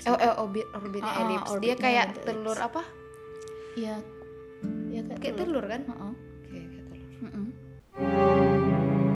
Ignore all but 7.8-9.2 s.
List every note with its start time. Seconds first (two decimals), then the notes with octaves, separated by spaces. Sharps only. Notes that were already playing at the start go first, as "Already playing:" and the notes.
7.96 F2 C#3 G3 C#4 G4
8.62 C#3 E3 G3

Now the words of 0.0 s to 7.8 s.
oh, eh, orbit orbitnya ah, elips dia orbitnya kayak elips. telur apa Iya. Iya kayak, kayak telur kan Heeh. oke kayak telur Mm-mm.